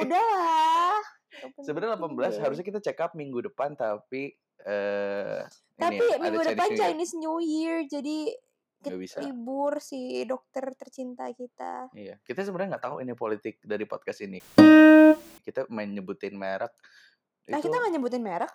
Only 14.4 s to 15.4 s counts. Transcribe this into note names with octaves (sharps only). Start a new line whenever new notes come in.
D#4